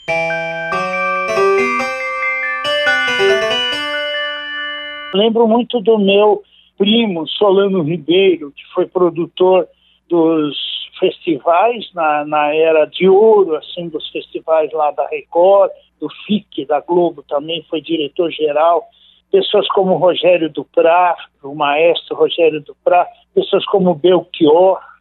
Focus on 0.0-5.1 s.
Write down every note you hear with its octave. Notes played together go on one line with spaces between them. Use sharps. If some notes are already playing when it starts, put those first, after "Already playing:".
Already playing: G7
E3 D7
G6
D7
F#3 D6
D7
D7
A3
G3 D6
B3 C7
C4 D6
C7
C7
A6
D4 F#7
C4 F#6
B3 F#6
G3
A3 F#6
A3
B3 F#7
D4 F#7
F#6
A6
F#6
F#6
A6